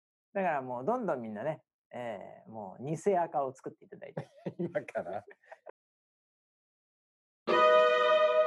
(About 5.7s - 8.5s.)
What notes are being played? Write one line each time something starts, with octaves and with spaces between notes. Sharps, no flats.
B4 D#5